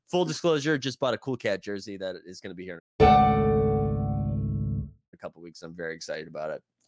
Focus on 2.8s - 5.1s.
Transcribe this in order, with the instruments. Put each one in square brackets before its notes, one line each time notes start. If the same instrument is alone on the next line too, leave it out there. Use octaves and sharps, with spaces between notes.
[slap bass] G#1 C#2 A3 [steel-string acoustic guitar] A4 D5 F#5